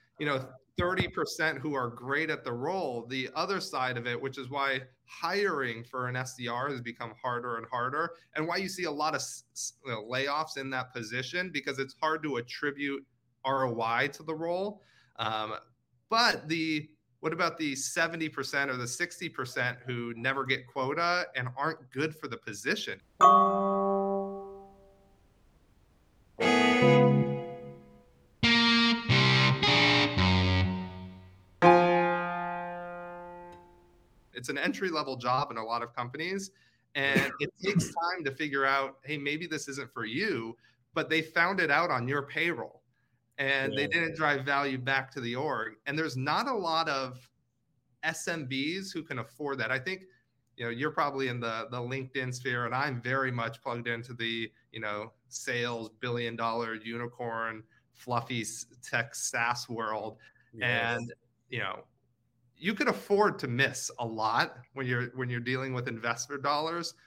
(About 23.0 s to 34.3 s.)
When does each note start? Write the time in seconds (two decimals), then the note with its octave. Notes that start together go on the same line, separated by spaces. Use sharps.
23.21 G3 F5 C#6 D#6
26.40 A2 B3 G#4 A#4
26.81 C#3 G#3 F4 B4
28.44 A#3
29.10 C3 G3
29.63 D4 G#4
30.18 F#2
31.62 F3 F4 G#5